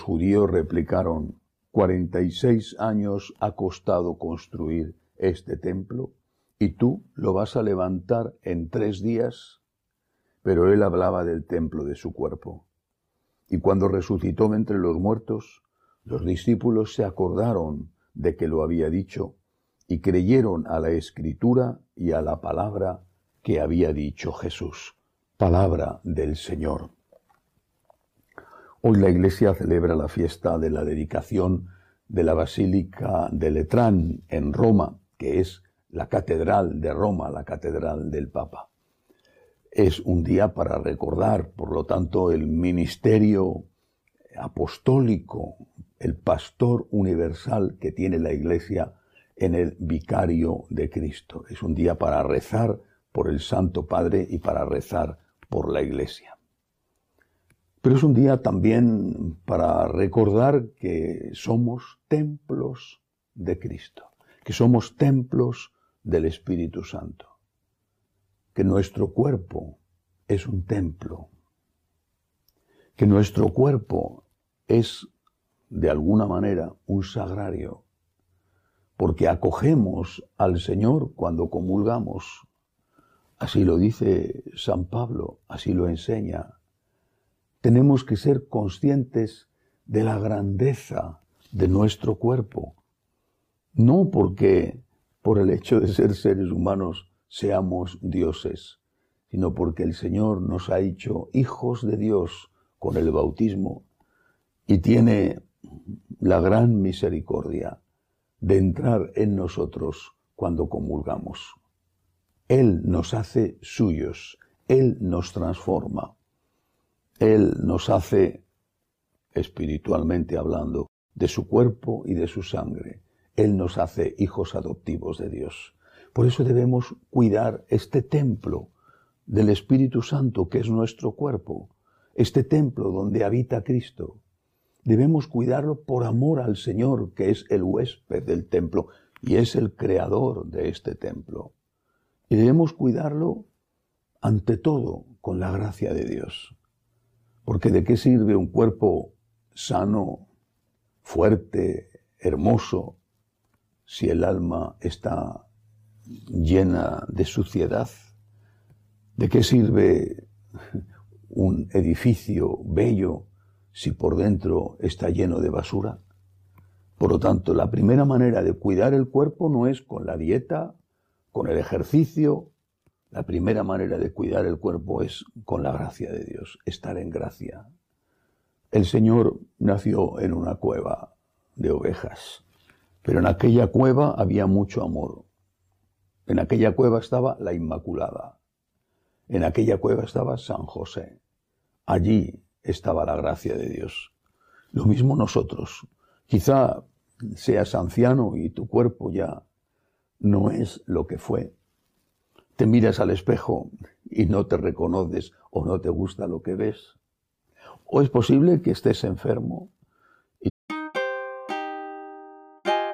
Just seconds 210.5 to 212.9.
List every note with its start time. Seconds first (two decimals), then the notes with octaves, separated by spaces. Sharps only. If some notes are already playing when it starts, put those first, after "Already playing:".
210.70 D#4
210.95 G4 C5
211.49 D#4 G4
212.65 F4 G4 D#5 G#5